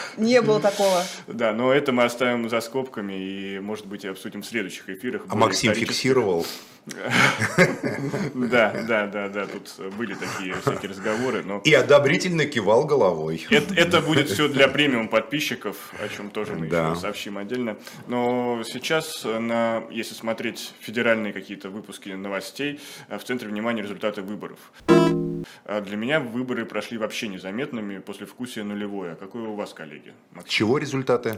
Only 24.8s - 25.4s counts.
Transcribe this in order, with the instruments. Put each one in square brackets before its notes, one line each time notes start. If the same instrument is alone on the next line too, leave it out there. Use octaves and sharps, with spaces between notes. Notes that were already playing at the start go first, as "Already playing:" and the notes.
[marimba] E3 G#3 C#4 F4 A#4 [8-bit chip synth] E4